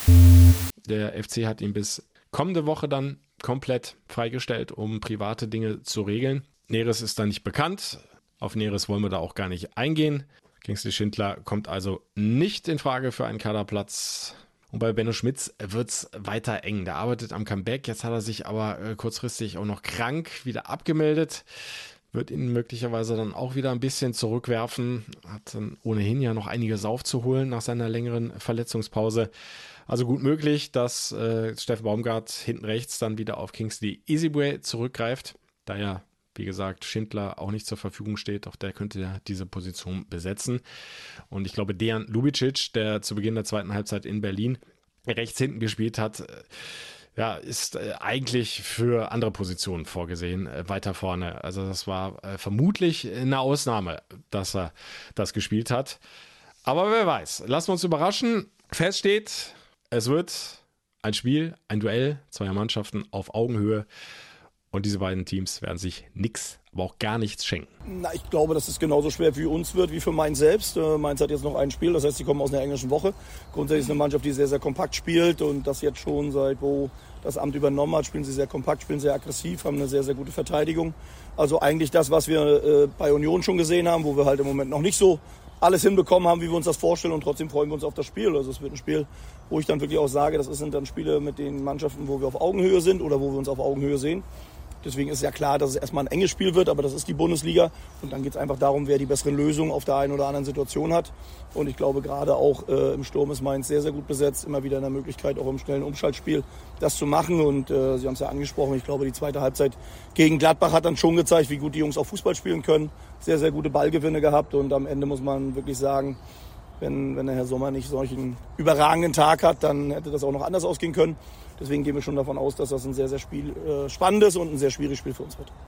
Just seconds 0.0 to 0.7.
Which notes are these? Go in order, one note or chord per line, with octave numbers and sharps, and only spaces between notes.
F2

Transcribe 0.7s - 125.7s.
Der FC hat ihn bis kommende Woche dann komplett freigestellt, um private Dinge zu regeln. Näheres ist da nicht bekannt. Auf Näheres wollen wir da auch gar nicht eingehen. Kingsley Schindler kommt also nicht in Frage für einen Kaderplatz und bei Benno Schmitz wird es weiter eng. Der arbeitet am Comeback. Jetzt hat er sich aber äh, kurzfristig auch noch krank wieder abgemeldet. Wird ihn möglicherweise dann auch wieder ein bisschen zurückwerfen. Hat dann ohnehin ja noch einiges aufzuholen nach seiner längeren Verletzungspause. Also gut möglich, dass äh, Steffen Baumgart hinten rechts dann wieder auf Kingsley Easyway zurückgreift. Da ja wie gesagt, Schindler auch nicht zur Verfügung steht. Auch der könnte diese Position besetzen. Und ich glaube, Dejan Lubicic, der zu Beginn der zweiten Halbzeit in Berlin rechts hinten gespielt hat, äh, ja, ist äh, eigentlich für andere Positionen vorgesehen, äh, weiter vorne. Also das war vermutlich eine Ausnahme, dass er das gespielt hat. Aber wer weiß, lassen wir uns überraschen. Fest steht, es wird ein Spiel, ein Duell zweier Mannschaften auf Augenhöhe. Und diese beiden Teams werden sich nichts, aber auch gar nichts schenken. Na, ich glaube, dass es genauso schwer für uns wird wie für Mainz selbst. Äh, Mainz hat jetzt noch ein Spiel, das heißt, sie kommen aus einer englischen Woche. Grundsätzlich ist eine Mannschaft, die sehr, sehr kompakt spielt und das jetzt schon seit wo das Amt übernommen hat, spielen sie sehr kompakt, spielen sehr aggressiv, haben eine sehr, sehr gute Verteidigung. Also eigentlich das, was wir äh, bei Union schon gesehen haben, wo wir halt im Moment noch nicht so alles hinbekommen haben, wie wir uns das vorstellen und trotzdem freuen wir uns auf das Spiel. Also es wird ein Spiel, wo ich dann wirklich auch sage, das sind dann Spiele mit den Mannschaften, wo wir auf Augenhöhe sind oder wo wir uns auf Augenhöhe sehen Deswegen ist ja klar, dass es erstmal ein enges Spiel wird, aber das ist die Bundesliga. Und dann geht es einfach darum, wer die besseren Lösungen auf der einen oder anderen Situation hat. Und ich glaube, gerade auch äh, im Sturm ist Mainz sehr, sehr gut besetzt. Immer wieder in der Möglichkeit, auch im schnellen Umschaltspiel das zu machen. Und äh, Sie haben es ja angesprochen, ich glaube, die zweite Halbzeit gegen Gladbach hat dann schon gezeigt, wie gut die Jungs auch Fußball spielen können. Sehr, sehr gute Ballgewinne gehabt. Und am Ende muss man wirklich sagen, wenn, wenn der Herr Sommer nicht solchen überragenden Tag hat, dann hätte das auch noch anders ausgehen können. Deswegen gehen wir schon davon aus, dass das ein sehr, sehr Spiel, äh, spannendes und ein sehr schwieriges Spiel für uns wird.